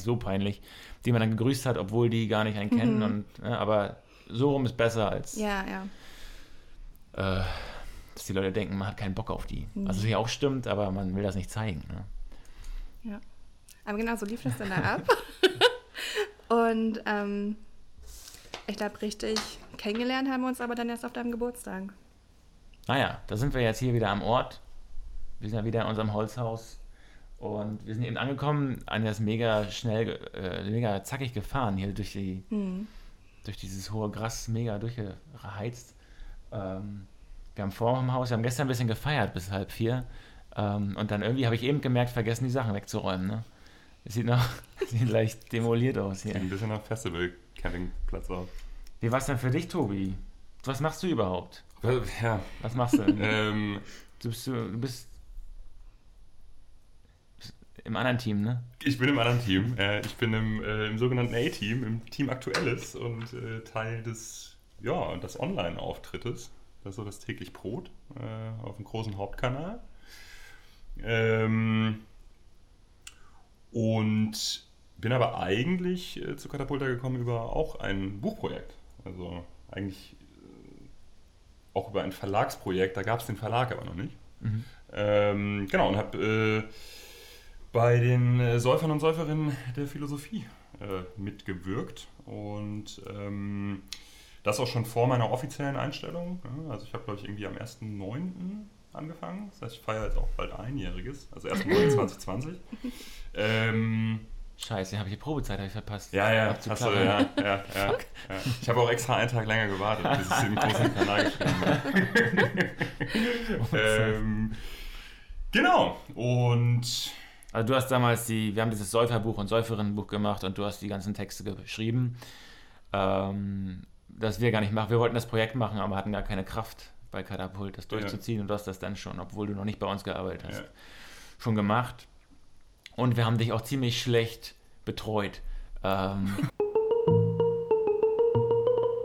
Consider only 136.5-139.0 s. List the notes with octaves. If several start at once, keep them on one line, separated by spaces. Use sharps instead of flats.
G#4
A4
A#4
A2 E3 A#4
A#4
A4
G#4
A4
A#4
A#2 A#4
A#4
B4
A#4
B4